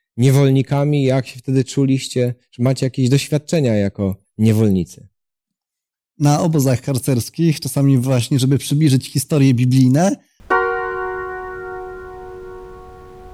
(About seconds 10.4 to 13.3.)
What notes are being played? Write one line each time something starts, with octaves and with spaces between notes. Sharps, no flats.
F#4 A#4 A#5 C6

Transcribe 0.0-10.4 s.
niewolnikami? Jak się wtedy czuliście? Czy macie jakieś doświadczenia jako niewolnicy? Na obozach harcerskich, czasami właśnie, żeby przybliżyć historie biblijne,